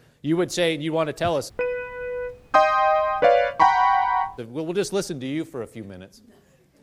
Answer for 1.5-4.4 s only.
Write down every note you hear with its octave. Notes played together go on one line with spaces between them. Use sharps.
B4 D#7
D#5 G5 C6 D#6 G6
B4 C#5 D5 F5
F#5 G5 A#5 B5 C#6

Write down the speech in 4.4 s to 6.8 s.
We'll, we'll just listen to you for a few minutes